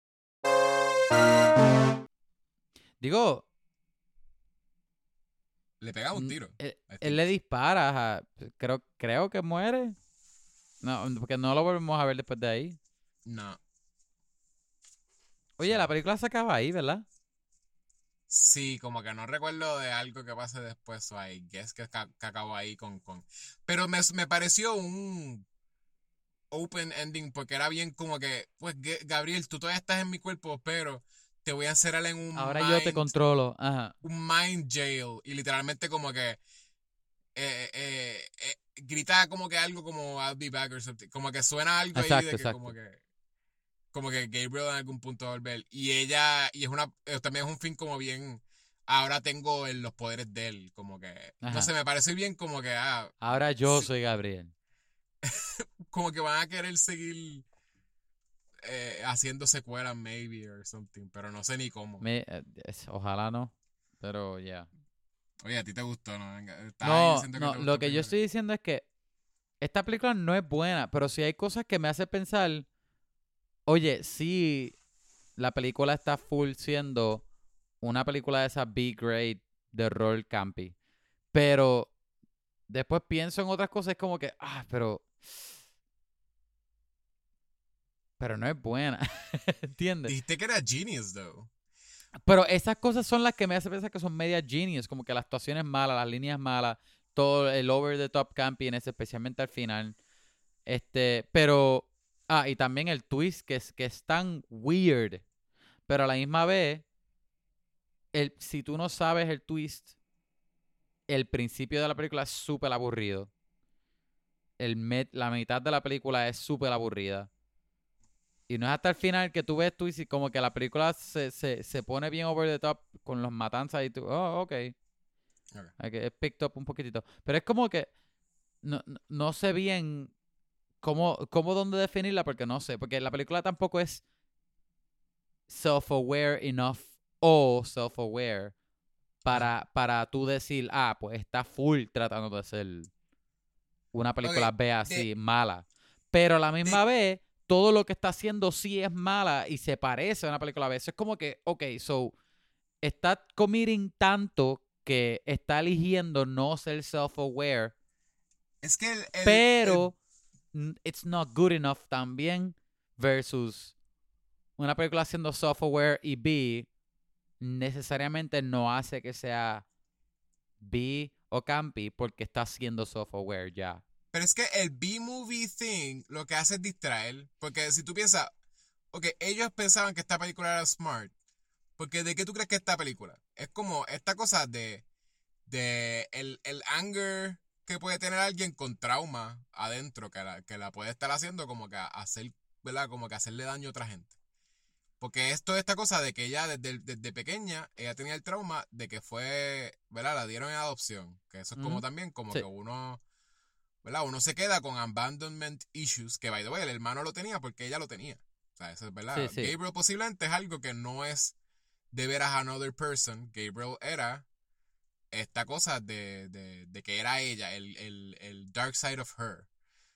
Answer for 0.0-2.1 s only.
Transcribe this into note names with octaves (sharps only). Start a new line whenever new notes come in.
C#3 C5
A#2 D#4 F6 B6
C3 A3